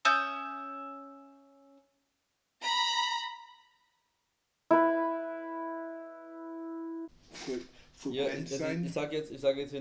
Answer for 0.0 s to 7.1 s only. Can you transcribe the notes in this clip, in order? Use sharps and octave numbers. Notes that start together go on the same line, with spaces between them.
C#4 E5 D#6 G6
A#5 B5
E4 B4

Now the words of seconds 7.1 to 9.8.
Fre- Ja, ich, sein. ich sage jetzt, ich sage jetzt hier